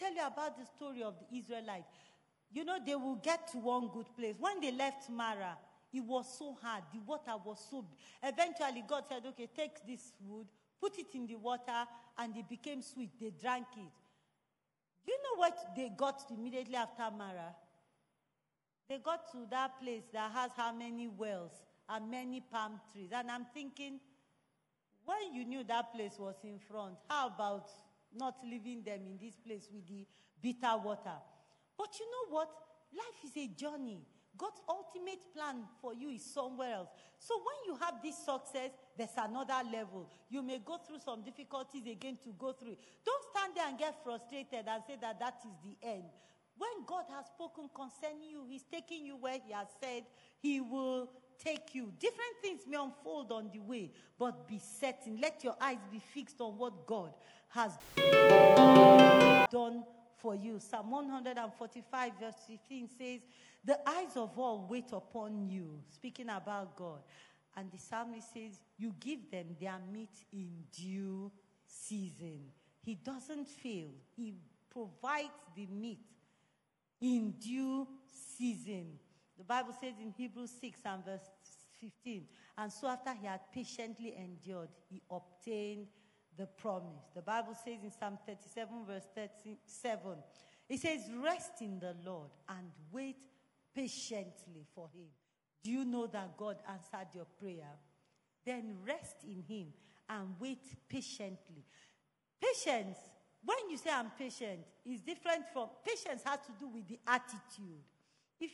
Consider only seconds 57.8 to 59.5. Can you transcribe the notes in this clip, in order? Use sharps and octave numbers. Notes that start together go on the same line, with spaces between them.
C#5
A4
G3
C4
G3
C5
B4